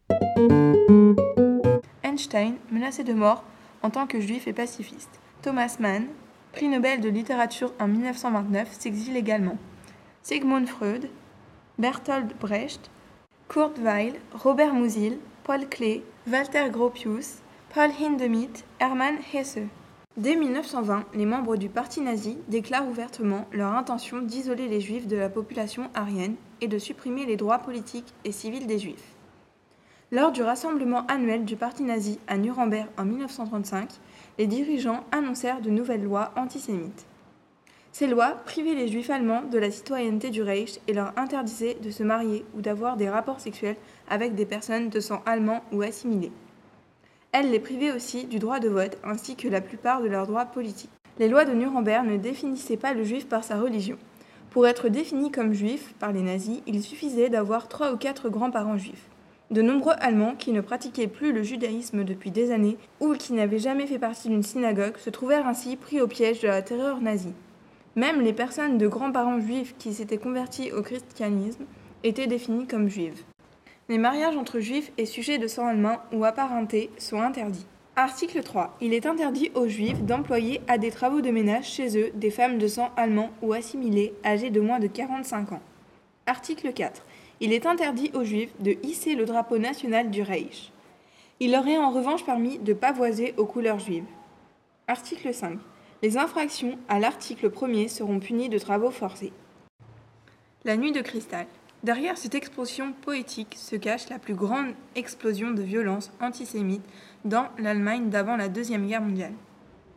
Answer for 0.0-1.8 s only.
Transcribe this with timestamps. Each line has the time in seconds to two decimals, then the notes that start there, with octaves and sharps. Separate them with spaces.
0.10 E5
0.21 F5
0.36 A#3
0.50 D3
0.73 G#4
0.88 G#3
1.18 C#5
1.37 B3
1.64 B2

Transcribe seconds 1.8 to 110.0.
Einstein, menacé de mort en tant que juif et pacifiste. Thomas Mann, prix Nobel de littérature en 1929, s'exile également. Sigmund Freud, Bertolt Brecht, Kurt Weill, Robert Musil, Paul Klee, Walter Gropius, Paul Hindemith, Hermann Hesse. Dès 1920, les membres du parti nazi déclarent ouvertement leur intention d'isoler les juifs de la population aryenne et de supprimer les droits politiques et civils des juifs. Lors du rassemblement annuel du parti nazi à Nuremberg en 1935, les dirigeants annoncèrent de nouvelles lois antisémites. Ces lois privaient les juifs allemands de la citoyenneté du Reich et leur interdisaient de se marier ou d'avoir des rapports sexuels avec des personnes de sang allemand ou assimilées. Elle les privait aussi du droit de vote ainsi que la plupart de leurs droits politiques. Les lois de Nuremberg ne définissaient pas le juif par sa religion. Pour être défini comme juif par les nazis, il suffisait d'avoir trois ou quatre grands-parents juifs. De nombreux Allemands qui ne pratiquaient plus le judaïsme depuis des années ou qui n'avaient jamais fait partie d'une synagogue se trouvèrent ainsi pris au piège de la terreur nazie. Même les personnes de grands-parents juifs qui s'étaient convertis au christianisme étaient définies comme juives. Les mariages entre juifs et sujets de sang allemand ou apparentés sont interdits. Article 3. Il est interdit aux juifs d'employer à des travaux de ménage chez eux des femmes de sang allemand ou assimilées âgées de moins de 45 ans. Article 4. Il est interdit aux juifs de hisser le drapeau national du Reich. Il leur est en revanche permis de pavoiser aux couleurs juives. Article 5. Les infractions à l'article 1er seront punies de travaux forcés. La nuit de cristal. Derrière cette explosion poétique se cache la plus grande explosion de violence antisémite dans l'Allemagne d'avant la Deuxième Guerre mondiale.